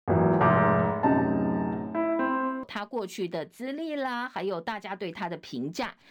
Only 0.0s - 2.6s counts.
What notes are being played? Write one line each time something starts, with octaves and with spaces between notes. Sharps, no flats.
G#1 A#2 E3 F#3
F1 G#2 D6
D1 F#2 C3 D#4 A5 A#5
E4
C4